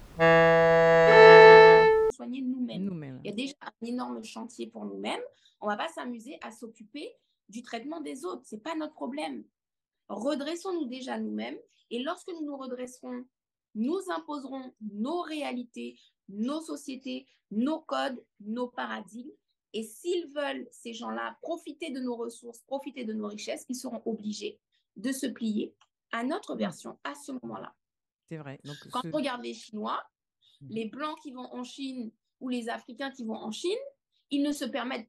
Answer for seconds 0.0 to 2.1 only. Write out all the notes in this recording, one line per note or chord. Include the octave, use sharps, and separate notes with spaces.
E3
A4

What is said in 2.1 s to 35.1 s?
soigner nous-mêmes. Nous Il y a déjà un énorme chantier pour nous-mêmes. On ne va pas s'amuser à s'occuper du traitement des autres. Ce n'est pas notre problème. Redressons-nous déjà nous-mêmes. Et lorsque nous nous redresserons nous imposerons nos réalités, nos sociétés, nos codes, nos paradigmes. Et s'ils veulent, ces gens-là, profiter de nos ressources, profiter de nos richesses, ils seront obligés de se plier à notre version à ce moment-là. C'est vrai. Quand on regarde les Chinois, hmm. les Blancs qui vont en Chine ou les Africains qui vont en Chine, ils ne se permettent